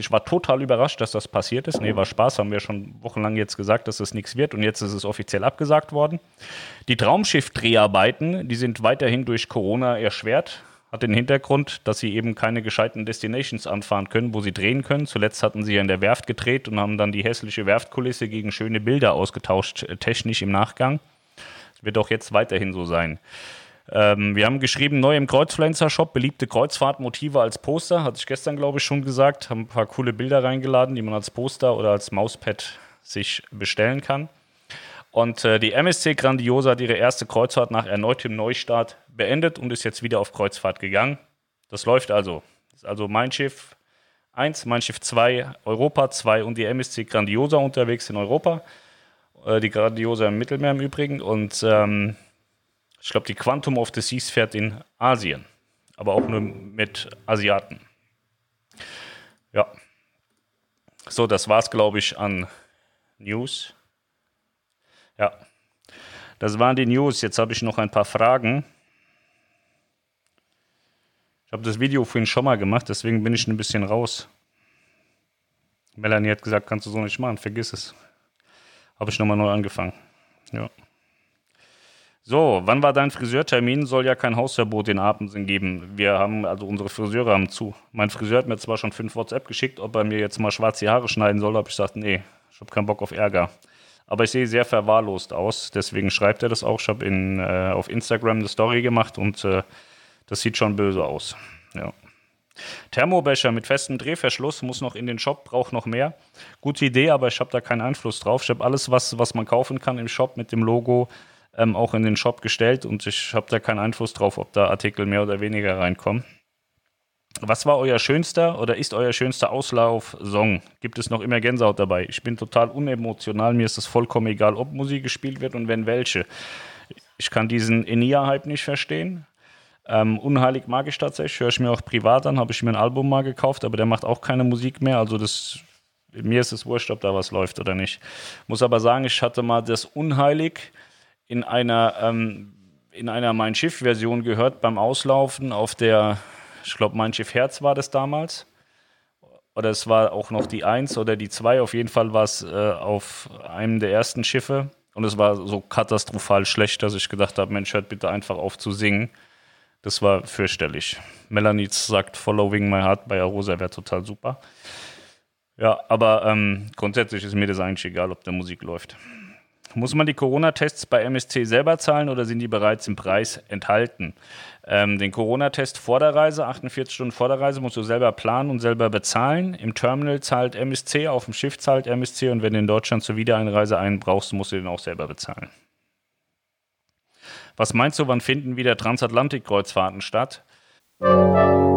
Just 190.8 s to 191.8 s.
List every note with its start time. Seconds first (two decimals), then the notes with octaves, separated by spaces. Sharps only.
191.03 F#2 C#3 F#3 C5 D5
191.33 D5 E5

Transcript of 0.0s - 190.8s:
Ich war total überrascht, dass das passiert ist. Nee, war Spaß, haben wir schon wochenlang jetzt gesagt, dass das nichts wird und jetzt ist es offiziell abgesagt worden. Die Traumschiff-Dreharbeiten, die sind weiterhin durch Corona erschwert hat den Hintergrund, dass sie eben keine gescheiten Destinations anfahren können, wo sie drehen können. Zuletzt hatten sie ja in der Werft gedreht und haben dann die hässliche Werftkulisse gegen schöne Bilder ausgetauscht, äh, technisch im Nachgang. Das wird auch jetzt weiterhin so sein. Ähm, wir haben geschrieben, neu im Kreuzpflanzer-Shop, beliebte Kreuzfahrtmotive als Poster, hatte ich gestern, glaube ich, schon gesagt. Haben ein paar coole Bilder reingeladen, die man als Poster oder als Mauspad sich bestellen kann. Und äh, die MSC Grandiosa hat ihre erste Kreuzfahrt nach erneutem Neustart beendet und ist jetzt wieder auf Kreuzfahrt gegangen. Das läuft also. Das ist also mein Schiff 1, mein Schiff 2, Europa 2 und die MSC Grandiosa unterwegs in Europa. Äh, die Grandiosa im Mittelmeer im Übrigen. Und ähm, ich glaube, die Quantum of the Seas fährt in Asien. Aber auch nur mit Asiaten. Ja. So, das war's, glaube ich, an News. Ja. Das waren die News. Jetzt habe ich noch ein paar Fragen. Ich habe das Video vorhin schon mal gemacht, deswegen bin ich ein bisschen raus. Melanie hat gesagt, kannst du so nicht machen, vergiss es. Habe ich nochmal neu angefangen. Ja. So, wann war dein Friseurtermin? Soll ja kein Hausverbot in Apensen geben. Wir haben, also unsere Friseure haben zu. Mein Friseur hat mir zwar schon fünf WhatsApp geschickt, ob er mir jetzt mal schwarze Haare schneiden soll, habe ich gesagt, nee, ich habe keinen Bock auf Ärger. Aber ich sehe sehr verwahrlost aus, deswegen schreibt er das auch. Ich habe äh, auf Instagram eine Story gemacht und äh, das sieht schon böse aus. Ja. Thermobecher mit festem Drehverschluss muss noch in den Shop, braucht noch mehr. Gute Idee, aber ich habe da keinen Einfluss drauf. Ich habe alles, was, was man kaufen kann im Shop mit dem Logo, ähm, auch in den Shop gestellt und ich habe da keinen Einfluss drauf, ob da Artikel mehr oder weniger reinkommen. Was war euer schönster oder ist euer schönster Auslauf-Song? Gibt es noch immer Gänsehaut dabei? Ich bin total unemotional. Mir ist es vollkommen egal, ob Musik gespielt wird und wenn welche. Ich kann diesen Enia-Hype nicht verstehen. Ähm, Unheilig mag ich tatsächlich. Höre ich mir auch privat an. Habe ich mir ein Album mal gekauft, aber der macht auch keine Musik mehr. Also das, mir ist es wurscht, ob da was läuft oder nicht. Muss aber sagen, ich hatte mal das Unheilig in einer, ähm, in einer Mein Schiff-Version gehört beim Auslaufen auf der ich glaube, mein Schiff Herz war das damals. Oder es war auch noch die 1 oder die 2. Auf jeden Fall war es äh, auf einem der ersten Schiffe. Und es war so katastrophal schlecht, dass ich gedacht habe, Mensch, hört bitte einfach auf zu singen. Das war fürchterlich. Melanie sagt Following My Heart bei Arosa wäre total super. Ja, aber ähm, grundsätzlich ist mir das eigentlich egal, ob der Musik läuft. Muss man die Corona-Tests bei MSC selber zahlen oder sind die bereits im Preis enthalten? Ähm, den Corona-Test vor der Reise, 48 Stunden vor der Reise, musst du selber planen und selber bezahlen. Im Terminal zahlt MSC, auf dem Schiff zahlt MSC und wenn du in Deutschland zur Wiedereinreise einen brauchst, musst du den auch selber bezahlen. Was meinst du, wann finden wieder Transatlantik-Kreuzfahrten statt?